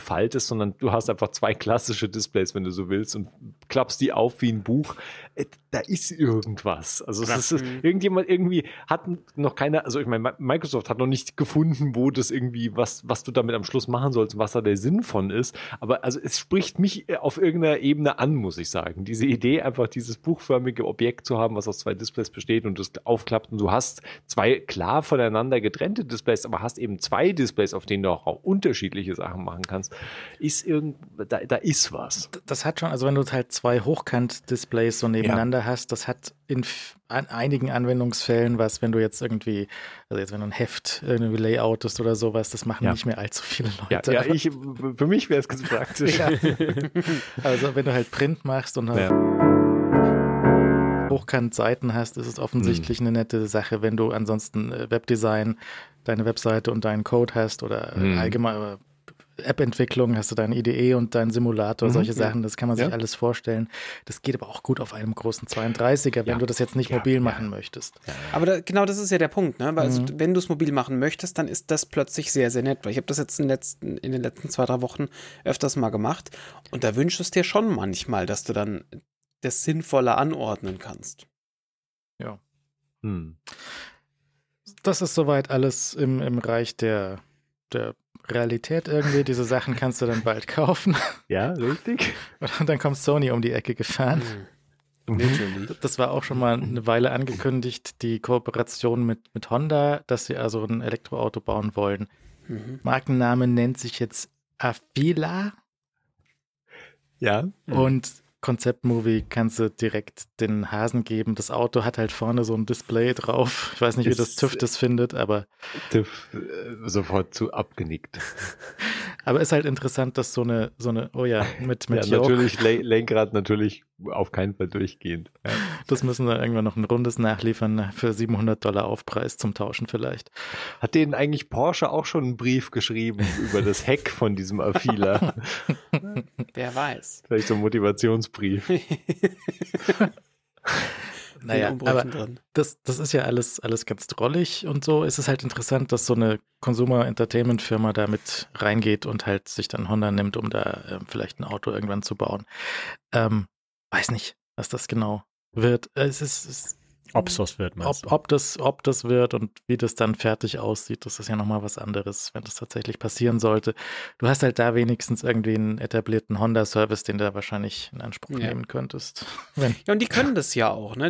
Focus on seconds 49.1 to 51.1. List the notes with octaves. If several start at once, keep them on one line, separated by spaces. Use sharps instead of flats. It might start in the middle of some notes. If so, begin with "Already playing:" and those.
Already playing: G2 D3 F#3 A3 E4
G2 D3 F#3 A3 E4
C#2 C#3 F#3 A3
C#2 C#3 F#3 A3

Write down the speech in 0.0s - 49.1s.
faltest, sondern du hast einfach zwei klassische Displays, wenn du so willst, und klappst die auf wie ein Buch. Äh, Da ist irgendwas. Also ist, irgendjemand irgendwie hat noch keine, also ich meine, Microsoft hat noch nicht gefunden, wo das irgendwie, was, was du damit am Schluss machen sollst und was da der Sinn von ist. Aber also es spricht mich auf irgendeiner Ebene an, muss ich sagen. Diese Idee, einfach dieses buchförmige Objekt zu haben, was aus zwei Displays besteht und das aufklappt und du hast zwei klar voneinander getrennte Displays, aber hast eben zwei Displays, auf denen du auch, auch unterschiedliche Sachen machen kannst, ist irgend, da, da ist was. Das hat schon, also wenn du halt zwei Hochkant-Displays so nebeneinander hast, das hat in an einigen Anwendungsfällen was, wenn du jetzt irgendwie, also jetzt wenn du ein Heft irgendwie layoutest oder sowas, das machen Ja. nicht mehr allzu viele Ja, Leute. ja Aber- ich, für mich wäre es ganz praktisch. Ja. Also wenn du halt Print machst und halt Ja.